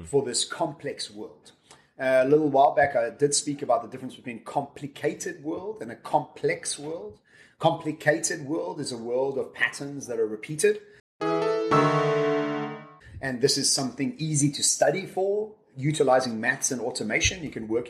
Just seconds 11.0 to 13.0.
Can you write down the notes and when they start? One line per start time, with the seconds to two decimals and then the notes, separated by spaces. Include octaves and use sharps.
11.21 E3 G#4
11.42 A4
11.71 D3 D#3 A3 C#6 E6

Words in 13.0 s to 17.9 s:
and this is something easy to study for utilizing maths and automation, you can work